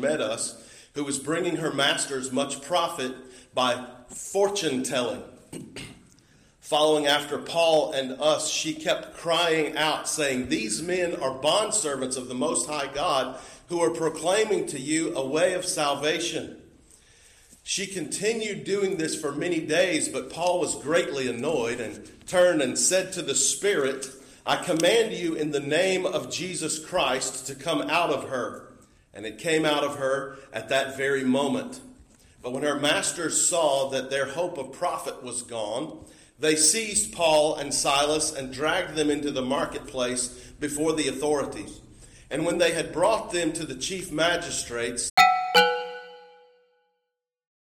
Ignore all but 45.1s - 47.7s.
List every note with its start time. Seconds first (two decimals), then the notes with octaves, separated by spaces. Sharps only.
45.17 F#5 G5 E6 B6 D#7
45.55 B4 G#5 F#6 F7 G7